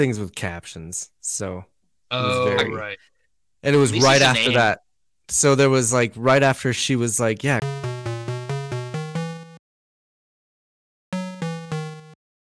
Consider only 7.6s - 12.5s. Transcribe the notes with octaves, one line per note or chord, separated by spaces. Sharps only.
C#3
B2
A#2
B2
C#3
B2
D#3
E3
F#3
E3
D#3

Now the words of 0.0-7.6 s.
things with captions, so Oh, very- right. and it was right after that. So there was like right after she was like, "Yeah,